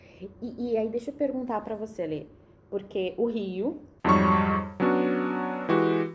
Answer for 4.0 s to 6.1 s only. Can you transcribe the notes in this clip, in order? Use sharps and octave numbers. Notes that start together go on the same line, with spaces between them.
F2 G#2 F#3 G3 C#5 C#6
F#3 B3 C#4 D4 F#4
E3 G#3 F#4 G4